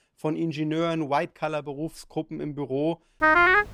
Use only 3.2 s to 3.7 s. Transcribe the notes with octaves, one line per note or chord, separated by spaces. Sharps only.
D#4
F4
F#4
G#4